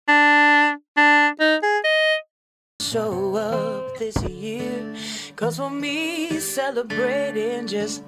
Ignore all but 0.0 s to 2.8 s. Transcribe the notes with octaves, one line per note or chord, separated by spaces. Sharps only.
D4
D4
D#4
G#4
D#5